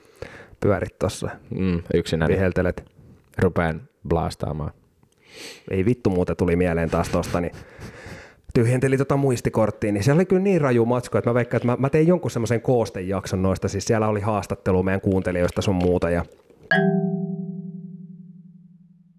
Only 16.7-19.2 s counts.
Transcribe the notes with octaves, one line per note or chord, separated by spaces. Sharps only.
E3 F#3 G3 G4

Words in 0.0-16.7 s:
Pyörit tossa, mm, yksinäni viheltelet. rupeen blastaamaan. ei vittu muuta tuli mieleen taas tosta, niin tyhjenteli tota muistikorttia, niin siellä oli kyllä niin raju matsku, että mä veikkaan, että mä, mä tein jonkun semmoisen koostejakson noista, siis siellä oli haastattelu meidän kuuntelijoista sun muuta ja